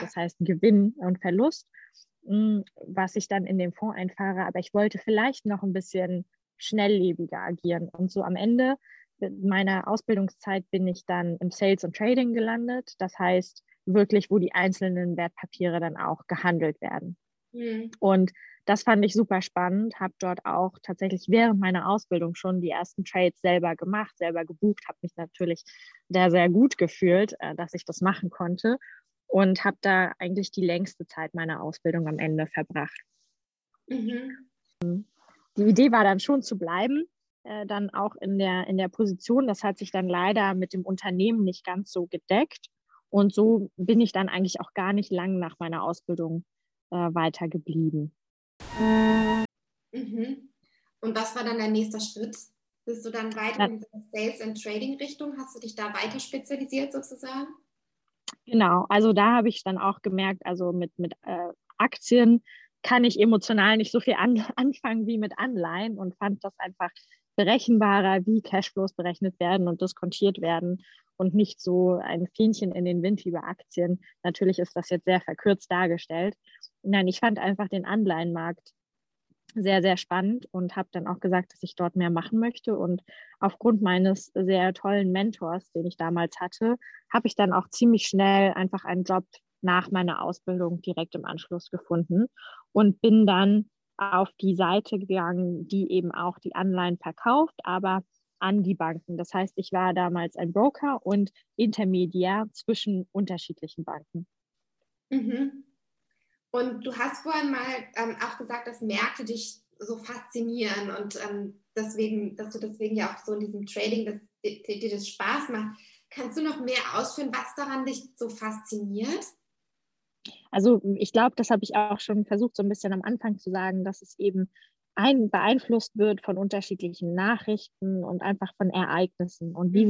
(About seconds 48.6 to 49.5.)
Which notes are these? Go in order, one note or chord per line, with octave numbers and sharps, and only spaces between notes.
A3 A#5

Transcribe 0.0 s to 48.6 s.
das heißt Gewinn und Verlust, hm, was ich dann in dem Fonds einfahre. Aber ich wollte vielleicht noch ein bisschen schnelllebiger agieren. Und so am Ende meiner Ausbildungszeit bin ich dann im Sales und Trading gelandet. Das heißt wirklich, wo die einzelnen Wertpapiere dann auch gehandelt werden. Mhm. Und das fand ich super spannend, habe dort auch tatsächlich während meiner Ausbildung schon die ersten Trades selber gemacht, selber gebucht, habe mich natürlich da sehr gut gefühlt, äh, dass ich das machen konnte und habe da eigentlich die längste Zeit meiner Ausbildung am Ende verbracht. Mhm. Die Idee war dann schon zu bleiben, äh, dann auch in der, in der Position. Das hat sich dann leider mit dem Unternehmen nicht ganz so gedeckt. Und so bin ich dann eigentlich auch gar nicht lang nach meiner Ausbildung äh, weiter geblieben.